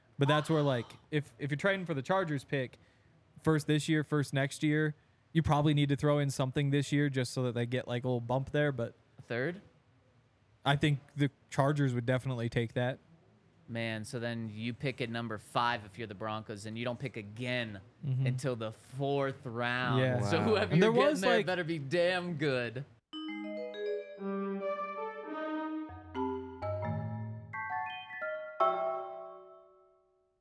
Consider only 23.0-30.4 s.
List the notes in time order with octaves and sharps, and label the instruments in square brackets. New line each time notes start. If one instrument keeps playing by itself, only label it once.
[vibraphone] D#4
G#3
D#5
B4
G#4
D5
[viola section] G3
D5
A4
D#4
[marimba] F2
C4 G4 A5 B5
G2 D#5 E6
A2 D#3 A3
[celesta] A5 C#6 G6 B6 C7
F#5 A5 C#6 A6
D#7 G7
A6 B6
D#5 F6
F6
[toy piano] F#4 D5 E5 G5 C#6 E6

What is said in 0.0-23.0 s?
But that's where like if if you're trading for the Chargers pick, first this year, first next year, you probably need to throw in something this year just so that they get like a little bump there. But a third? I think the Chargers would definitely take that. Man, so then you pick at number five if you're the Broncos, and you don't pick again until the fourth round. Mm-hmm. Yeah. So whoever you're there getting was, there like- better be damn good.